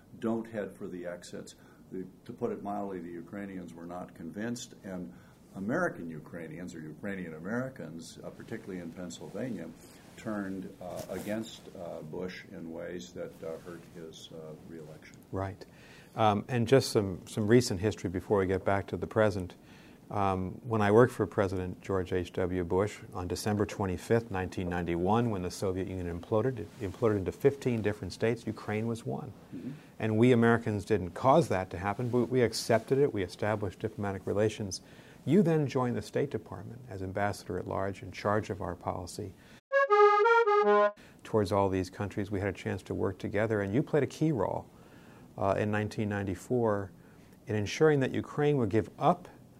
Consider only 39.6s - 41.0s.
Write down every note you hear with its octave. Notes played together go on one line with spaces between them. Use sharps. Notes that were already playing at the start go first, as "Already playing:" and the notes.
C#5
G#4
A#4
G#4
G#3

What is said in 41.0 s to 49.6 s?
towards all these countries. We had a chance to work together, and you played a key role uh, in 1994 in ensuring that Ukraine would give up